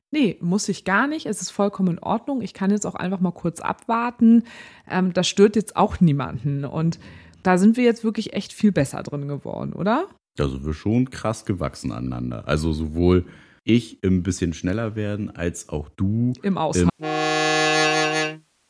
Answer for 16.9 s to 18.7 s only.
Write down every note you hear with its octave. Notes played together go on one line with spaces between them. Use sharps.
D#3 F#4